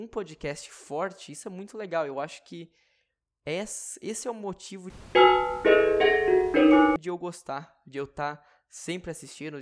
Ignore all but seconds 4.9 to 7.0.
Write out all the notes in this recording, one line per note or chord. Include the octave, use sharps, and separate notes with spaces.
F#4 B4 G#5 A5 E6 F6
E4 G#4 A4 B4 D#5 E5
G#4 A4 E5 F#5 G#6 A#6
F#4
D4 D#4 A#4 B4 C#5
E4 B4 G#5 D6 C#7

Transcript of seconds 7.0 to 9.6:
de eu gostar, de eu estar tá sempre assistindo,